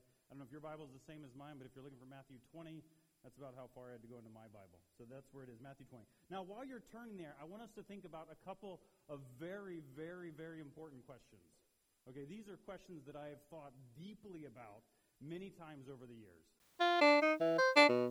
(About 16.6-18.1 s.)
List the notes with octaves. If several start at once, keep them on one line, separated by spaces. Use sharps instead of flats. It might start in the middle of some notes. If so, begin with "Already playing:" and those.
F4
D4
D#4
E3
C5
D4
B2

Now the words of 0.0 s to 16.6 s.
I don't know if your Bible is the same as mine, but if you're looking for Matthew 20, that's about how far I had to go into my Bible. So that's where it is, Matthew 20. Now, while you're turning there, I want us to think about a couple of very, very, very important questions. Okay, these are questions that I have thought deeply about many times over the years.